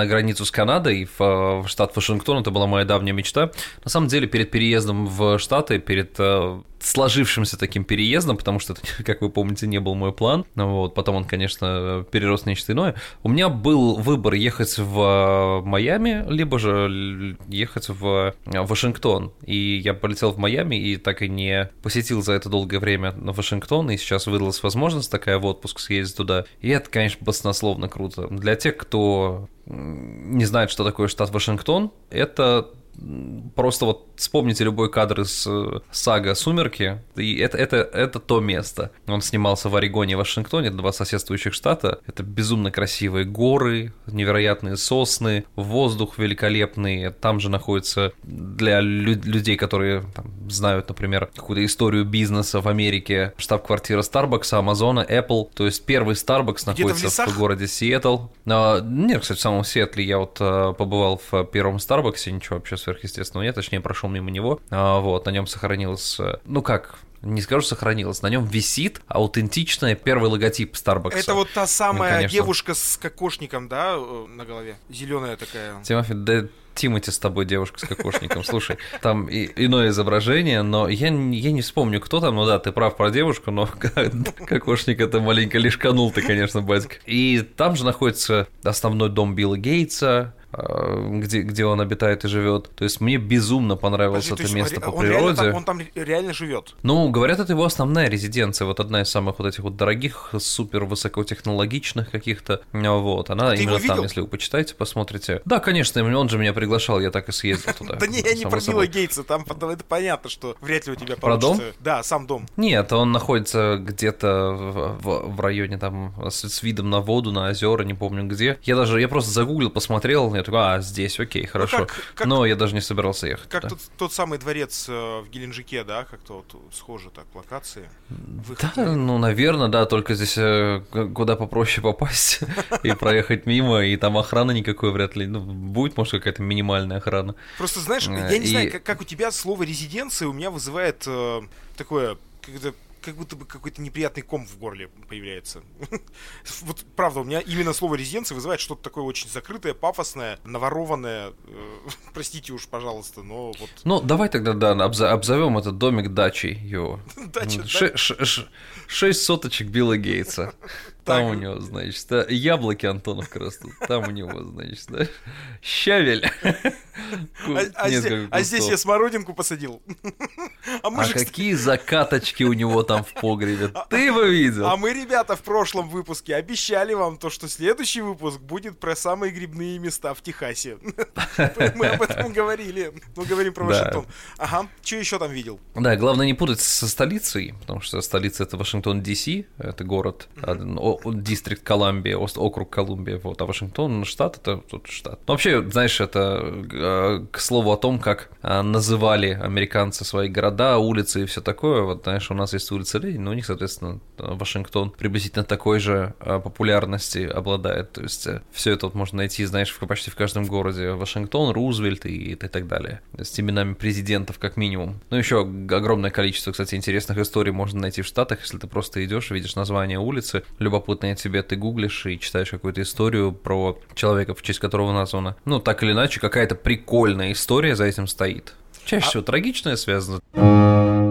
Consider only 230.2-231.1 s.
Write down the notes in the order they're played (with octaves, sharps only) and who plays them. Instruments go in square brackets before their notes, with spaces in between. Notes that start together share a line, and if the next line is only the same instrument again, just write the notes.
[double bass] G#2 D#4